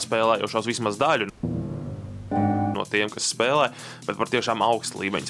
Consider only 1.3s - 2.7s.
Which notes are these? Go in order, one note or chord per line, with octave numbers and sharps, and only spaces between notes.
G1 E2 A#2
G#1 G#2 G#3 D4 F#5 G5